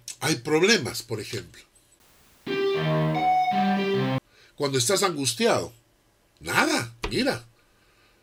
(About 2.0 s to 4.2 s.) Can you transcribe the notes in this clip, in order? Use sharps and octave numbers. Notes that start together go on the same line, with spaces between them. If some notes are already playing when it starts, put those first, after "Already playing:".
G4
D#2
F#5
G3
G4
C3